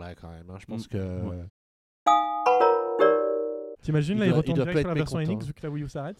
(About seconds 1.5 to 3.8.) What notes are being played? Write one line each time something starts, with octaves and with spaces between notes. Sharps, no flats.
D#4 F5 G#5 D#6
B4 F#5 A5 B5 C#6
F4 A#4 C#5 D#5 A#5
D#4 F#4 G4 A#4 C#5 D5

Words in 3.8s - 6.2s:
T'imagines Il là, il doit- il retourne doit direct sur la être version mécontent. NX vu que la Wii U s'arrête.